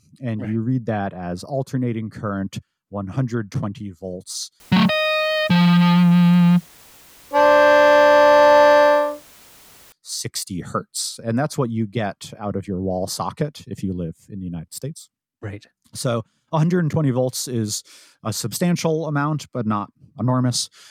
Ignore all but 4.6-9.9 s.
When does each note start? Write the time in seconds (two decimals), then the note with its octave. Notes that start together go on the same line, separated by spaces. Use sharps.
4.72 F#3 A3
4.89 D#5
5.50 F3
7.34 D4 C5